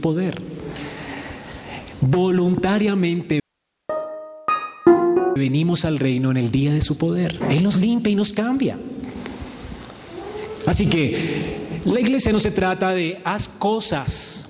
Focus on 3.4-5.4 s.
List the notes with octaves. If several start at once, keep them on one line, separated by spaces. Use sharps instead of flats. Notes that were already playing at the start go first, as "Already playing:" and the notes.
D#5
D#6
F4
F#4